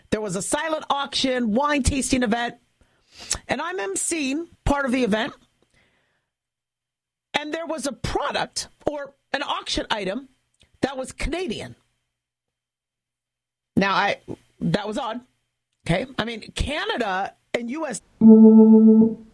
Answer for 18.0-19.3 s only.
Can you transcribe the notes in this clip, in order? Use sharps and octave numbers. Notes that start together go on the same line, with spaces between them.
A3